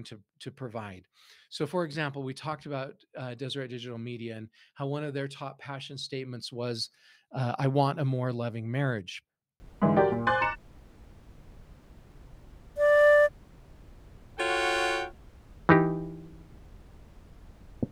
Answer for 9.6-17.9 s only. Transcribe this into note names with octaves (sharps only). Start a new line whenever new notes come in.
G#2 D3 E3
F#4 G4 A#4 D5 G5
A#2
C5 G#5 C6 D6 F#6 A6
A#5 C#7 E7
D5
F4 F#4 A4 C#5 F#5 G5
E3 D#4 G4